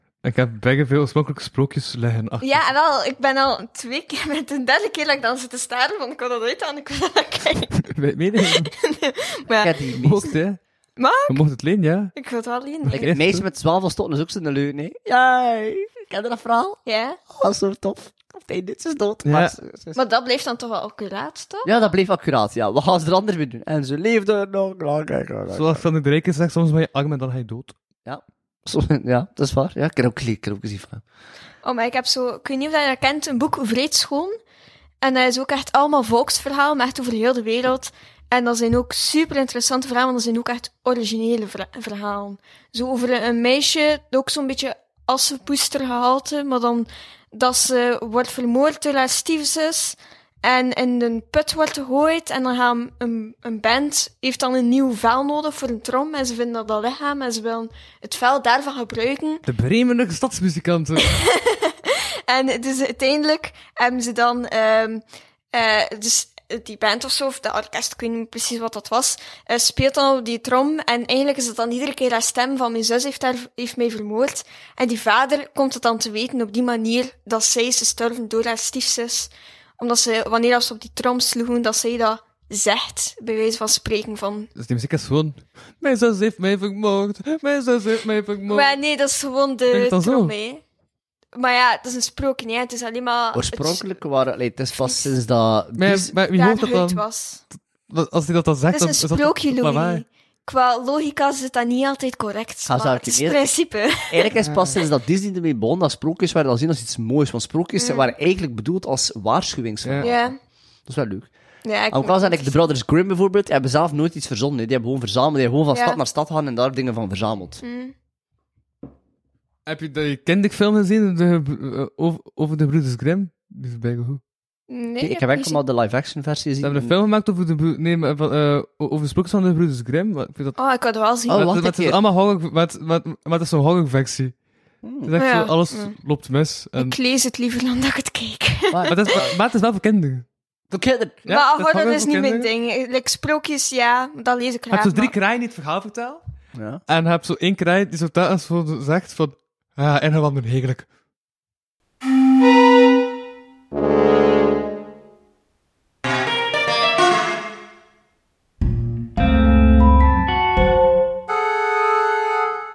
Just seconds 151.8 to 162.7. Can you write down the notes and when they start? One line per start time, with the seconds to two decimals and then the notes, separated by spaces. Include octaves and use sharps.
152.02 C4
152.40 B4 A#5
153.73 D2 G#3
156.04 B2
156.27 A#4
156.54 D5
156.67 A#3
156.83 E5
156.98 F4
157.11 G#3
158.61 A#2
159.17 C#2 F#2 A3 C4 F5
159.80 B5
160.01 A5 B6
160.28 F#4
160.57 F#3 C5
161.28 G#4 A4 F#5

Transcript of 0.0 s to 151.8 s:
Ik heb bijna veel oorspronkelijke sprookjes liggen achter. Ja, en wel, ik ben al twee keer, met de derde keer dat ik dan zit te staren, van ik kan dat uit aan, ik wil dat kijken. Weet meen je? Maar ja, Ik heb die Mocht, hè? maar Je mocht het lenen, ja? ik wil het wel leren. Ik, het meisje met zwavelstotten is ook zo'n leuk, nee? Ja, ken je dat verhaal? Ja, Dat is zo tof. Of nee, dit is dood. Ja. Maar maar dat blijft dan toch wel accuraat, toch? ja, dat bleef accuraat, ja. Wat gaan ze er anders mee doen? En ze leefde nog lang. Zoals Van de Rijken zegt, soms ben je arm en dan ga je dood. Zo, Ja, dat is waar. Ja, ik heb ook, ik heb ook gezien van. Oh, maar ik heb zo, ik weet niet of je dat kent, een boek Vreedschoon. En dat is ook echt allemaal volksverhaal, maar echt over heel de wereld. En dat zijn ook super interessante verhalen, want dat zijn ook echt originele ver- verhalen. Zo over een, een meisje, ook zo'n beetje assenpoestergehalte, maar dan dat ze wordt vermoord door haar stiefzus. En in een put wordt gegooid en dan gaan een, een band heeft dan een nieuw vel nodig voor een trom en ze vinden dat dat lichaam en ze willen het vel daarvan gebruiken. De Bremenige stadsmuzikanten. En dus uiteindelijk hebben ze dan... ehm eh, dus die band of zo, of de orkest, ik weet niet precies wat dat was, eh, speelt dan op die trom. En eigenlijk is het dan iedere keer haar stem van mijn zus heeft, haar, heeft mij vermoord. En die vader komt het dan te weten op die manier dat zij is gestorven door haar stiefzus. Omdat ze, wanneer ze op die trom sloegen, dat zij dat zegt, bij wijze van spreken van... Dus die muziek is gewoon... Mijn zus heeft mij vermoord. Mijn zus heeft mij vermoord. Maar nee, dat is gewoon de trom, hè. Maar ja, het is een sprookje, hè. Het is alleen maar... het- Oorspronkelijk waren... allee, het is vast sinds dat... Maar, maar wie hoort dat dan? was. Als hij dat dan zegt, Het is dan een sprookje, dat. Louis. Qua logica is het dan niet altijd correct. Ga Maar het is niet- het principe. Eigenlijk is pas sinds dat Disney ermee begon dat sprookjes werden al zien als iets moois. Want sprookjes waren eigenlijk bedoeld als waarschuwingsverhaal. Ja. Dat is wel leuk. Ja, ik Ook al zijn de Brothers Grimm bijvoorbeeld, die hebben zelf nooit iets verzonnen. Die hebben gewoon verzameld. Die hebben gewoon van Ja. stad naar stad gaan en daar dingen van verzameld. Mm. Heb je de kinderfilm gezien de, eh, over, over de Broeders Grimm? Die is bijna goed. Nee, ik heb enkel maar de live-action versie Ze gezien. hebben een film gemaakt over de, nee, maar eh, over de sprookjes van de Broeders Grimm. Maar ik vind dat, Oh, ik had het wel zien. Oh, het is keer. allemaal horror, maar, het- maar, maar het is zo'n horrorversie. Hmm. Het is echt Ja, zo, alles loopt mis. En, Ik lees het liever dan dat ik het kijk. maar, het is, maar het is wel voor kinderen. Voor kinderen. Ja, maar horror is niet mijn ding. Like, sprookjes, ja, dat lees ik Je graag. hebt zo drie kraaien die het verhaal vertellen. Ja. En je hebt zo één kraai die zo telkens zo zegt van... Ja, en wat heerlijk.